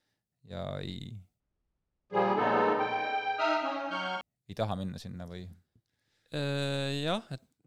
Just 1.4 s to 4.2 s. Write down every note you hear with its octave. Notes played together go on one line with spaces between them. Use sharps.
A#2 F3 G3 G#4
A#2 C#3 G#3 B3 D#4 A4
G5
D#4 E5 D#6 F6
C#4
F#3 C#6 F6 G6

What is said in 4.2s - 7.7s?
ei taha minna sinna või? Äh, jah, et